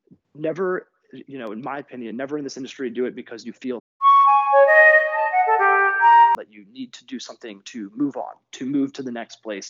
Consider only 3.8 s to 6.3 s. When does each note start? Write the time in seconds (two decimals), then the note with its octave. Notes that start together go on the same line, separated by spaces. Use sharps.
4.02 C#6
4.27 G#5
4.52 C#5
4.67 D#5
5.14 A5
5.32 F#5
5.47 A4
5.59 G4
6.01 A#5